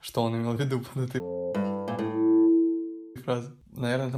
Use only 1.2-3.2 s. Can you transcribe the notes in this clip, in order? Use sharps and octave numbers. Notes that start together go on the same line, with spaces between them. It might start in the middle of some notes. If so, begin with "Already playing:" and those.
Already playing: F2
G2
A#2
A2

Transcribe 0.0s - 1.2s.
что он имел в виду под этой